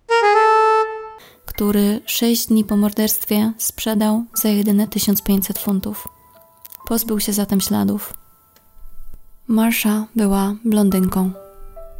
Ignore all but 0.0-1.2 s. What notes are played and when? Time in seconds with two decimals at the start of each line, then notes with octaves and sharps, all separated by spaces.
0.10 A#4
0.22 G#4
0.34 A4